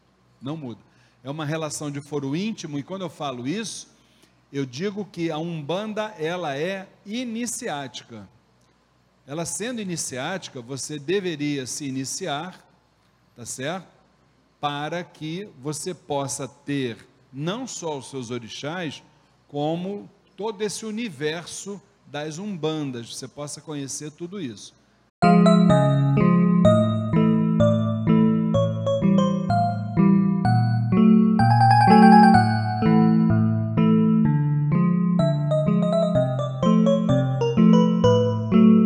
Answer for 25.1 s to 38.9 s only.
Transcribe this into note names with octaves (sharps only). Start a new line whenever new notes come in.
F3 G#3 F5
E5
C#3 D#5
F3 G#3
A2 D#5
E3 A3
A2 D5
E3 A3
A2 C#5
C#5
E3 G3
C5
A2 F5
E3 G3
A#2 F#5
F#3 A3
A#2 G5
G#5
G5
G#5
G5
F#3 A3 G#5
G5
G#5
G5
A2 F#5
E3 A3
A2
E3 A3
D3
F3 G#3
D3 E5
D#5
F3 G#3
D#5
E5
D#5
C3 D#5
D5
F3 A3 C5
C#5
C3 D5
A#4
F3 A3
B4
A2 B4
F#3 A3